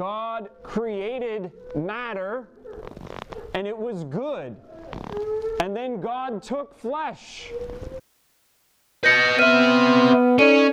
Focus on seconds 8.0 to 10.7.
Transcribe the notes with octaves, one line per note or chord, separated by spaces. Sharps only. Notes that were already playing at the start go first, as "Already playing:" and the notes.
B4 D#5 G6 A#6 C#7
B3 C4 E5 F6 D#7
C#4 D#4 A4 C#5 D5 D#7